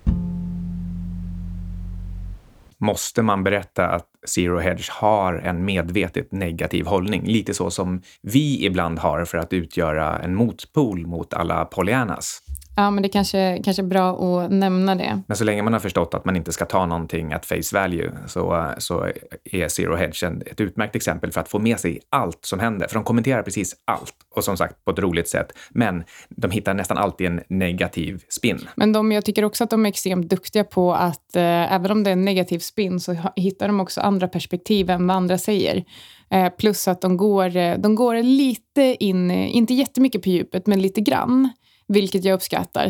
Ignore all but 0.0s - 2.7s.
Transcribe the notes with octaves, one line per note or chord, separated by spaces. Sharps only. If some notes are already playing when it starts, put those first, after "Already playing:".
F#1 F3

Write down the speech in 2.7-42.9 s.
Måste man berätta att Zero Hedge har en medvetet negativ hållning? Lite så som vi ibland har för att utgöra en motpol mot alla Pollyannas. Ja, men det kanske, kanske är bra att nämna det. Men så länge man har förstått att man inte ska ta någonting at face value så, så är Zero Hedge ett utmärkt exempel för att få med sig allt som händer. För de kommenterar precis allt och som sagt på ett roligt sätt. Men de hittar nästan alltid en negativ spin. Men de, jag tycker också att de är extremt duktiga på att eh, även om det är en negativ spin så hittar de också andra perspektiv än vad andra säger. Eh, plus att de går, eh, de går lite in, inte jättemycket på djupet, men lite grann vilket jag uppskattar.